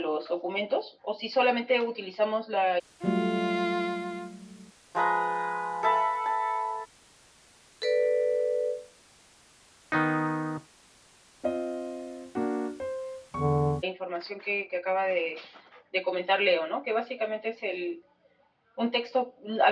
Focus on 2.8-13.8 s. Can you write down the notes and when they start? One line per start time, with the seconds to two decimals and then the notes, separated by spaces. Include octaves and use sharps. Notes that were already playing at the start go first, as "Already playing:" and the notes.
3.04 F#3 G3 A3 F4
4.95 F3 G#3 B4 A#5
5.83 A4 E5 A5 B5
6.26 A5
7.82 A4 B4 D5
9.92 D#3 B3 D#4
11.43 C4 F4 D#5
12.35 A#3 D4 F#4
12.80 C5
13.34 E2 D3 C#6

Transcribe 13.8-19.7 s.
información que, que acaba de, de comentar Leo, ¿no? Que básicamente es el un texto, a